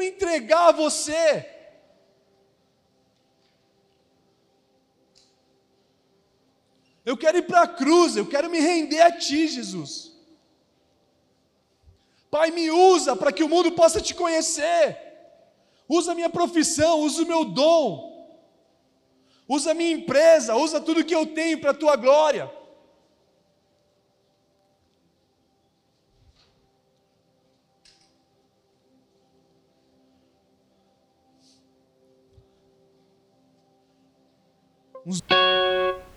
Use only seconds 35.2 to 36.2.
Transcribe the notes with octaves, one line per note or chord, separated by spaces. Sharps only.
F#4 C#5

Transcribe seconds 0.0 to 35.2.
me entregar a você. Eu quero ir para a cruz, eu quero me render a Ti, Jesus. Pai, me usa para que o mundo possa te conhecer. Usa a minha profissão, usa o meu dom. Usa a minha empresa, usa tudo que eu tenho para a tua glória. Uns